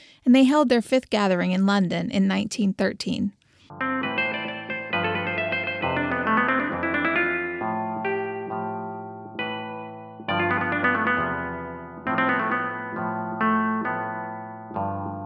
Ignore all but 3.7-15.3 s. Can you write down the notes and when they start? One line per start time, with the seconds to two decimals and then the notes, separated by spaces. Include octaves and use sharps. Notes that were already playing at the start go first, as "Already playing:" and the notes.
Already playing: G2 D3 F3
3.81 C4
4.03 A2 E3 B4
4.18 C5
4.34 D5
4.48 D5
4.70 C5
4.93 G2 F3 B4
5.04 A4
5.15 B4
5.27 C5
5.38 E5
5.52 C5
5.67 C5
5.82 F2 C3 E3 B4
5.97 D4
6.12 B3
6.27 A3
6.37 B3
6.49 C4
6.60 D4
6.72 F2 E3
6.83 E4
6.94 D4
7.05 E4
7.16 F4
7.61 A2 F3
8.05 G4
8.50 A2 F3
9.39 A2 E3 B4
10.28 G2 D3 F3 D5
10.40 F4
10.51 B3
10.61 B3
10.72 D4
10.84 B3
10.95 A3
11.07 B3
11.17 E2 C3 F3
12.07 A2 F3 C4
12.18 C4
12.29 B3
12.39 A3
12.51 B3
12.96 A2 F3
13.41 A3
13.85 A2 F3 B3
14.74 G2 D3 F3